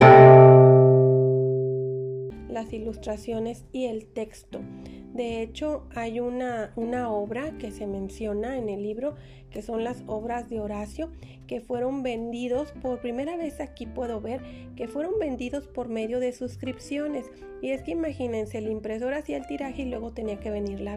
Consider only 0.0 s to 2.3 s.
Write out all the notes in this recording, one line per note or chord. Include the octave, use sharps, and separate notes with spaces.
C3 A4 D5 D#5